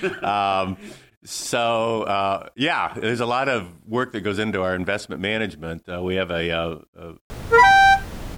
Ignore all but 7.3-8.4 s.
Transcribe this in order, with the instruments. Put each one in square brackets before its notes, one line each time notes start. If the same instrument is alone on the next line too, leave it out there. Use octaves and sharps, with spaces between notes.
[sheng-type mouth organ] A#4
B5
G5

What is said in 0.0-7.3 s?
um, so, uh, yeah, there's a lot of work that goes into our investment management. Uh, we have a, uh, a,